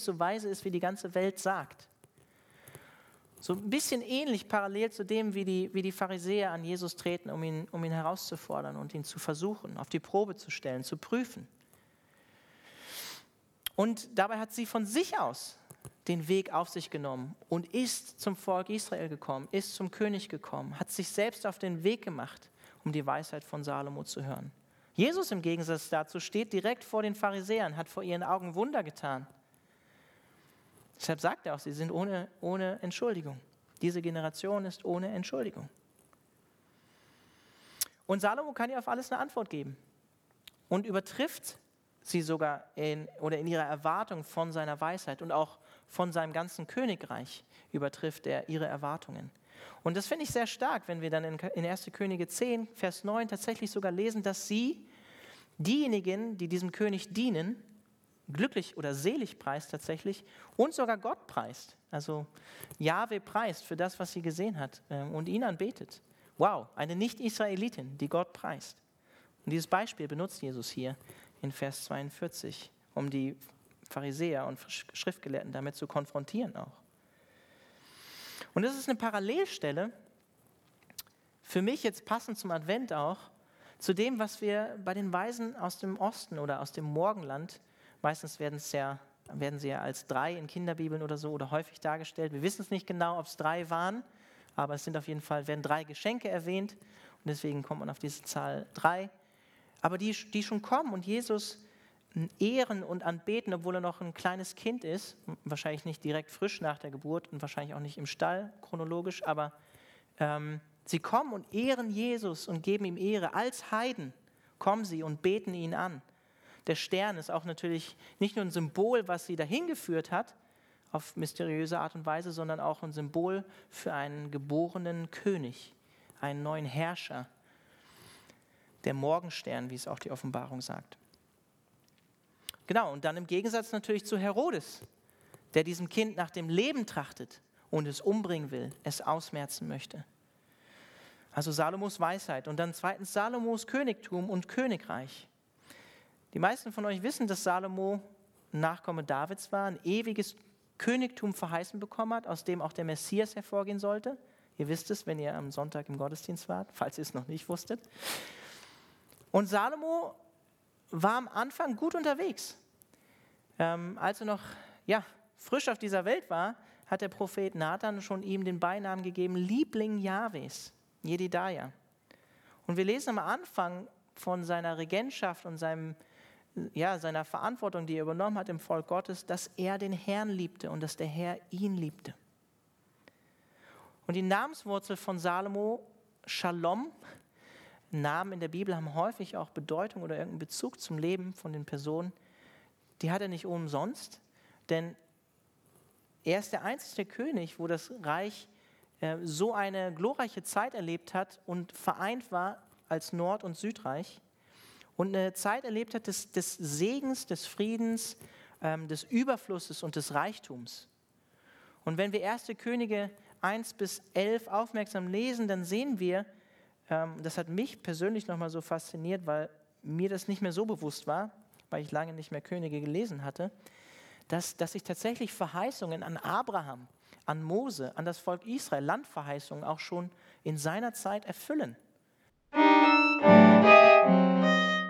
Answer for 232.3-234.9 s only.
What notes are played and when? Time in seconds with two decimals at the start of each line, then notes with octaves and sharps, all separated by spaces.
232.54 D4 D#4 G4
232.86 E6
233.21 A2 E3 F#3 G3 D4
233.64 G4 G#4 D#5 E5 D#6
234.01 F#3 C4
234.43 D#5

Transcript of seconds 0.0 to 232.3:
so weise ist, wie die ganze Welt sagt. So ein bisschen ähnlich parallel zu dem, wie die, wie die Pharisäer an Jesus treten, um ihn, um ihn herauszufordern und ihn zu versuchen, auf die Probe zu stellen, zu prüfen. Und dabei hat sie von sich aus den Weg auf sich genommen und ist zum Volk Israel gekommen, ist zum König gekommen, hat sich selbst auf den Weg gemacht, um die Weisheit von Salomo zu hören. Jesus im Gegensatz dazu steht direkt vor den Pharisäern, hat vor ihren Augen Wunder getan Deshalb sagt er auch, sie sind ohne, ohne Entschuldigung. Diese Generation ist ohne Entschuldigung. Und Salomo kann ihr auf alles eine Antwort geben und übertrifft sie sogar in, oder in ihrer Erwartung von seiner Weisheit und auch von seinem ganzen Königreich übertrifft er ihre Erwartungen. Und das finde ich sehr stark, wenn wir dann in 1. Könige 10, Vers 9 tatsächlich sogar lesen, dass sie, diejenigen, die diesem König dienen, glücklich oder selig preist tatsächlich und sogar Gott preist. Also Jahwe preist für das, was sie gesehen hat ähm, und ihn anbetet. Wow, eine Nicht-Israelitin, die Gott preist. Und dieses Beispiel benutzt Jesus hier in Vers 42, um die Pharisäer und Schriftgelehrten damit zu konfrontieren auch. Und das ist eine Parallelstelle, für mich jetzt passend zum Advent auch, zu dem, was wir bei den Weisen aus dem Osten oder aus dem Morgenland Meistens werden, es ja, werden sie ja als drei in Kinderbibeln oder so oder häufig dargestellt. Wir wissen es nicht genau, ob es drei waren, aber es sind auf jeden Fall, werden drei Geschenke erwähnt und deswegen kommt man auf diese Zahl drei. Aber die, die schon kommen und Jesus ehren und anbeten, obwohl er noch ein kleines Kind ist, wahrscheinlich nicht direkt frisch nach der Geburt und wahrscheinlich auch nicht im Stall chronologisch, aber ähm, sie kommen und ehren Jesus und geben ihm Ehre. Als Heiden kommen sie und beten ihn an. Der Stern ist auch natürlich nicht nur ein Symbol, was sie dahin geführt hat, auf mysteriöse Art und Weise, sondern auch ein Symbol für einen geborenen König, einen neuen Herrscher. Der Morgenstern, wie es auch die Offenbarung sagt. Genau, und dann im Gegensatz natürlich zu Herodes, der diesem Kind nach dem Leben trachtet und es umbringen will, es ausmerzen möchte. Also Salomos Weisheit und dann zweitens Salomos Königtum und Königreich. Die meisten von euch wissen, dass Salomo ein Nachkomme Davids war, ein ewiges Königtum verheißen bekommen hat, aus dem auch der Messias hervorgehen sollte. Ihr wisst es, wenn ihr am Sonntag im Gottesdienst wart, falls ihr es noch nicht wusstet. Und Salomo war am Anfang gut unterwegs. Ähm, als er noch ja, frisch auf dieser Welt war, hat der Prophet Nathan schon ihm den Beinamen gegeben, Liebling Jahwes, Jedidiah. Und wir lesen am Anfang von seiner Regentschaft und seinem ja, seiner Verantwortung, die er übernommen hat im Volk Gottes, dass er den Herrn liebte und dass der Herr ihn liebte. Und die Namenswurzel von Salomo, Shalom, Namen in der Bibel haben häufig auch Bedeutung oder irgendeinen Bezug zum Leben von den Personen. Die hat er nicht umsonst, denn er ist der einzige König, wo das Reich äh, so eine glorreiche Zeit erlebt hat und vereint war als Nord- und Südreich und eine Zeit erlebt hat des, des Segens, des Friedens, ähm, des Überflusses und des Reichtums. Und wenn wir 1. Könige 1 bis 11 aufmerksam lesen, dann sehen wir, ähm, das hat mich persönlich nochmal so fasziniert, weil mir das nicht mehr so bewusst war, weil ich lange nicht mehr Könige gelesen hatte, dass, dass sich tatsächlich Verheißungen an Abraham, an Mose, an das Volk Israel, Landverheißungen auch schon in seiner Zeit erfüllen.